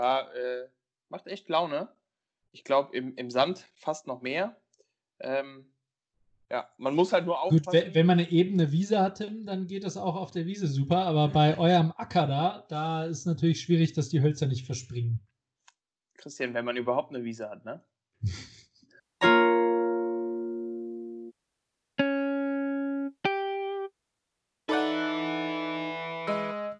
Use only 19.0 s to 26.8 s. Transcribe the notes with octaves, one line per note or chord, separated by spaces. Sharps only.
A#3 F4 C#5 A#5
C#4
G4
D#4 A4 B4 D5 E5 F#5
G#3 D#5 E6